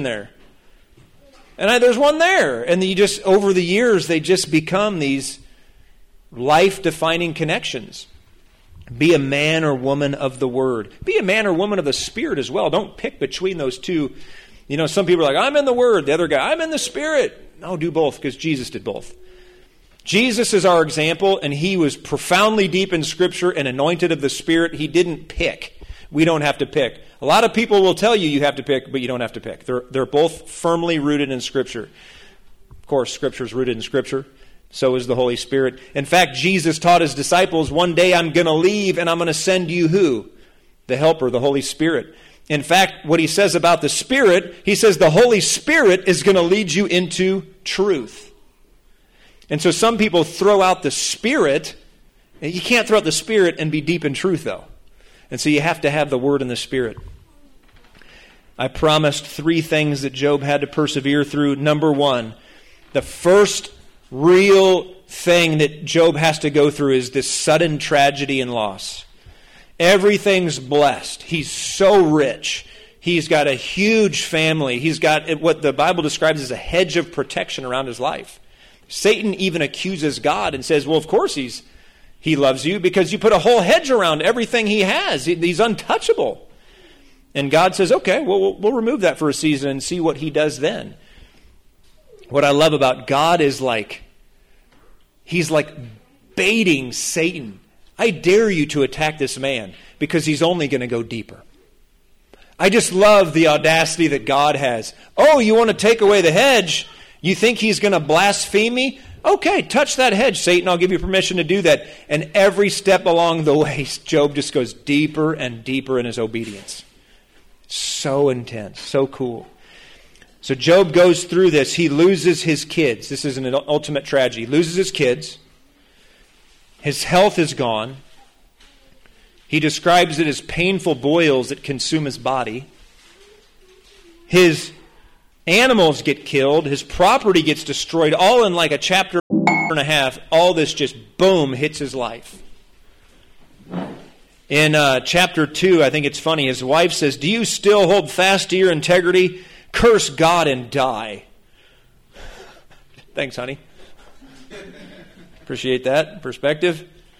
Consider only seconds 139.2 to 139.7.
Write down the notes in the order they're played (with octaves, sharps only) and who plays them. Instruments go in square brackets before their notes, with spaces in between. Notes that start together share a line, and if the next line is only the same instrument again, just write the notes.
[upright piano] E3 G3 C4
[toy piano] G5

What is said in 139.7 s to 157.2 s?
and a half. All this just boom hits his life. In uh, chapter 2, I think it's funny, his wife says, Do you still hold fast to your integrity? curse God and die. Thanks, honey. Appreciate that perspective.